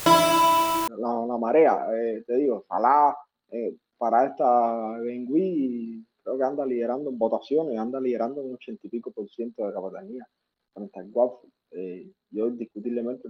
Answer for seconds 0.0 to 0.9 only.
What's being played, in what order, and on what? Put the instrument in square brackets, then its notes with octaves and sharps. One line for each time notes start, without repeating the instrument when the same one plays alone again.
[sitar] E4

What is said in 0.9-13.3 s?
la, la, marea, eh, te digo, Salah eh, para esta Bengui creo que anda liderando en votaciones, anda liderando un ochenta y pico por ciento de capitanía con esta Watford. Yo indiscutiblemente